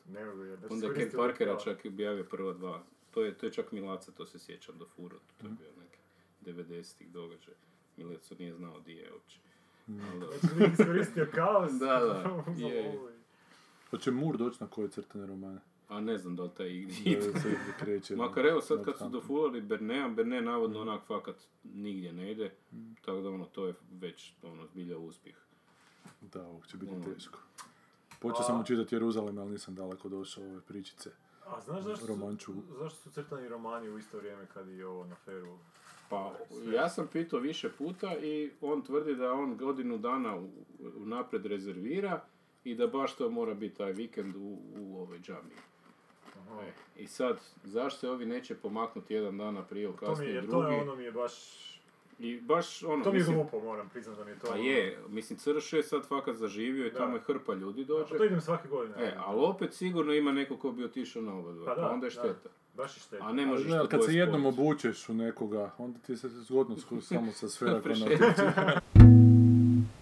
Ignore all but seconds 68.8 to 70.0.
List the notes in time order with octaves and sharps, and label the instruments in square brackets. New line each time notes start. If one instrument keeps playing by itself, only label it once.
[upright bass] A2 B3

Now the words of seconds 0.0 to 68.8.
Ne je. Da Onda Ken Parkera čak i objavio prva dva. To je, to je čak Milaca, to se sjećam, do Furo. To je bio neki 90-ih događaj. Mileco nije znao di je uopće. Dobro. Znači, nije iskoristio kaos. Da, da, za je. Hoće Mur doći na koje crtane romane? A ne znam da li taj igdje Da ide. se igdje kreće. Makar evo sad kad su dofulali Bernea, Berne navodno onak fakat nigdje ne ide. Mm. Tako da ono, to je već ono, zbilja uspjeh. Da, ovog će biti Ono. teško. Počeo sam učitati Jeruzalem, ali nisam daleko došao ove pričice. A znaš zašto Romanču. su, zašto su crtani romani u isto vrijeme kad i ovo na feru? Pa, ja sam pitao više puta i on tvrdi da on godinu dana u- unaprijed rezervira i da baš to mora biti taj vikend u, u ovoj džamiji. E, I sad, zašto se ovi neće pomaknuti jedan dana prije, ili To mi kasnije je, to drugi? je ono mi je baš... I baš ono, To mi je mislim, glupo, moram priznat da mi je to... pa je, mislim, Crš je sad fakat zaživio i Da. tamo je hrpa ljudi dođe. Pa to idem svake godine. E, ali opet sigurno ima neko ko bi otišao na oba dva, Pa pa, da, onda je da. šteta. Baš je šteta. A ne možeš ne, ali to kad se jednom spojiti. obučeš u nekoga, onda ti se zgodno sku- samo sa sfera Prešetati. konotici